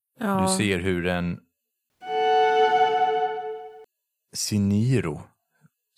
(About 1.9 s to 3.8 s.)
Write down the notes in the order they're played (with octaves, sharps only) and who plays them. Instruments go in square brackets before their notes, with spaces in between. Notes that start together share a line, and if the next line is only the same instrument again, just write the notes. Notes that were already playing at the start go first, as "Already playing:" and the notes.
[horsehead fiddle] A4 F#5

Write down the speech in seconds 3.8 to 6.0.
Siniro